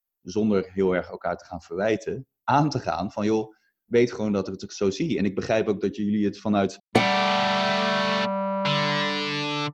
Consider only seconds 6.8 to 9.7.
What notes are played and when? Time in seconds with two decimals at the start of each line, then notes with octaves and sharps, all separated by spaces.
6.95 G3 A3 G4 F#5
8.66 D3